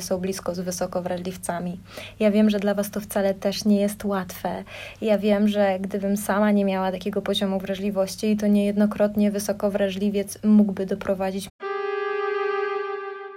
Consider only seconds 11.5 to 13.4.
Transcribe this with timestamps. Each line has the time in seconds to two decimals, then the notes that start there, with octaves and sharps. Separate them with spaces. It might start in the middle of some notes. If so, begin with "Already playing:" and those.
11.61 G4 G#4